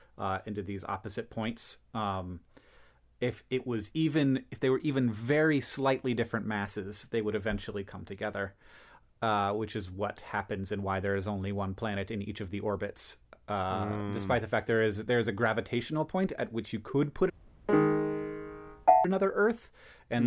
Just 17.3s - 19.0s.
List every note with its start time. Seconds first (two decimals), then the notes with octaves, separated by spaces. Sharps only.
17.69 D#3 G#3
18.88 E5 F#5 A5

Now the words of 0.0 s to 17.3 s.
uh, into these opposite points. Um, if it was even if they were even very slightly different masses, they would eventually come together. Uh, which is what happens and why there is only one planet in each of the orbits uh, mm. despite the fact there is there is a gravitational point at which you could put